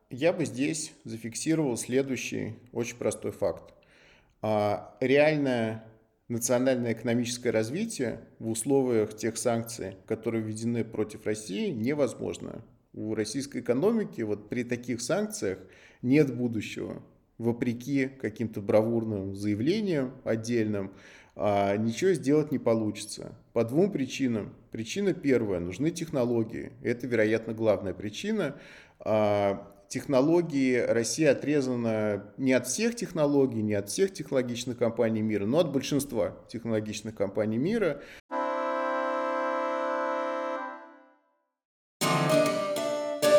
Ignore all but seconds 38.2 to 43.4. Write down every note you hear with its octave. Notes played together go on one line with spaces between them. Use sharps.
C4 D4 E4
D3 E3 F3 G#3 C4 D#4
C3 D4 D#5
G3
D4 E5
A3 D4 G4 C#5 D5